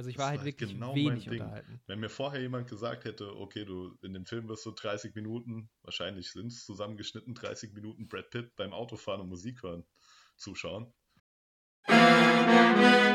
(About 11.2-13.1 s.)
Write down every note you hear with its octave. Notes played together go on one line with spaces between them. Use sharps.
E3 F3 A#3 B3 F5 G#5
F3 A#3 B3
G#3 B3 B4